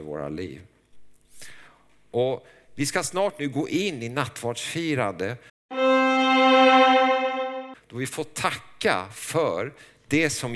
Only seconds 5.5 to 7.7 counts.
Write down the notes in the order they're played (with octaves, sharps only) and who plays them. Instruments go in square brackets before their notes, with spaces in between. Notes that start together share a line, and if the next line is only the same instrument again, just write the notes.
[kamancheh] C4 C5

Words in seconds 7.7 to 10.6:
då vi får tacka för det som